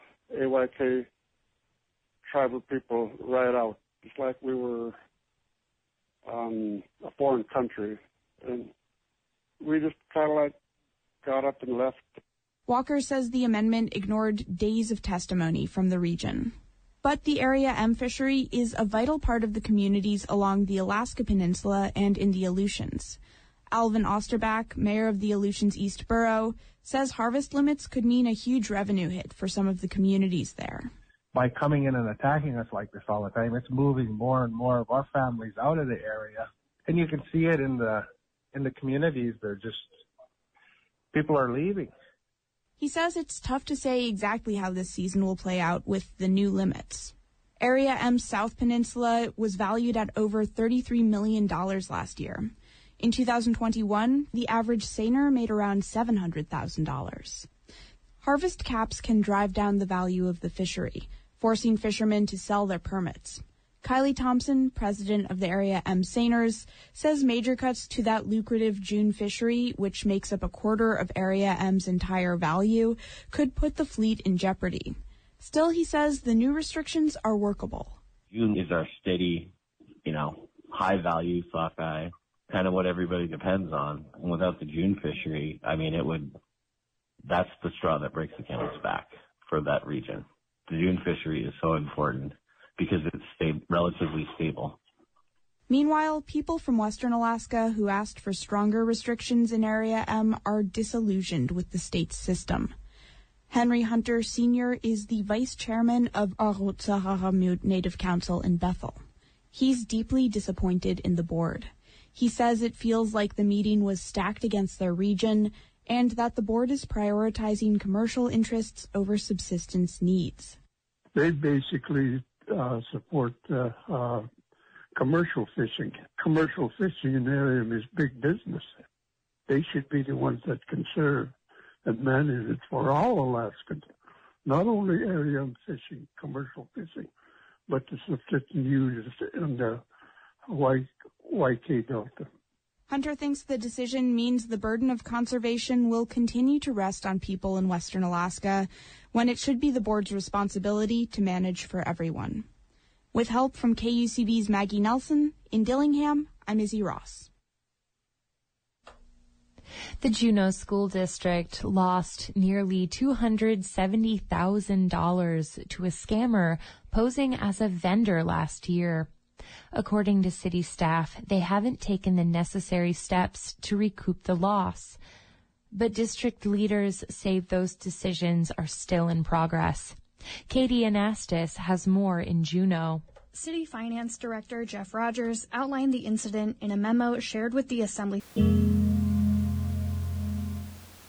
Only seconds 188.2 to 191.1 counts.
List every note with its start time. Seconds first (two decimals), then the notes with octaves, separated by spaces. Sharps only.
188.36 F2 C3 G#3 A#3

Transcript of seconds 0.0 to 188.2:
AYK tribal people right out. It's like we were um, a foreign country. And we just kind of like got up and left. Walker says the amendment ignored days of testimony from the region. But the Area M fishery is a vital part of the communities along the Alaska Peninsula and in the Aleutians. Alvin Osterback, mayor of the Aleutians East Borough, says harvest limits could mean a huge revenue hit for some of the communities there. By coming in and attacking us like this all the time, it's moving more and more of our families out of the area. And you can see it in the in the communities. They're just people are leaving. He says it's tough to say exactly how this season will play out with the new limits. Area M South Peninsula was valued at over $33 million last year. In 2021, the average Seiner made around $700,000. Harvest caps can drive down the value of the fishery, forcing fishermen to sell their permits. Kylie Thompson, president of the area M. Seiners, says major cuts to that lucrative June fishery, which makes up a quarter of Area M's entire value, could put the fleet in jeopardy. Still, he says the new restrictions are workable. June is our steady, you know, high value sockeye, kind of what everybody depends on. And without the June fishery, I mean, it would, that's the straw that breaks the camel's back for that region. The June fishery is so important because it's sta- relatively stable. Meanwhile, people from Western Alaska who asked for stronger restrictions in Area M are disillusioned with the state's system. Henry Hunter Sr. is the vice chairman of Orutsararmiut Native Council in Bethel. He's deeply disappointed in the board. He says it feels like the meeting was stacked against their region and that the board is prioritizing commercial interests over subsistence needs. They basically uh, support uh, uh, commercial fishing. Commercial fishing in area is big business. They should be the ones that conserve and manage it for all Alaskans, not only area fishing, commercial fishing, but the subsistence users in the YK Delta. Hunter thinks the decision means the burden of conservation will continue to rest on people in Western Alaska when it should be the board's responsibility to manage for everyone. With help from KUCB's Maggie Nelson, in Dillingham, I'm Izzy Ross. The Juneau School District lost nearly $270,000 to a scammer posing as a vendor last year. According to city staff, they haven't taken the necessary steps to recoup the loss. But district leaders say those decisions are still in progress. Katie Anastas has more in Juneau. City Finance Director Jeff Rogers outlined the incident in a memo shared with the Assembly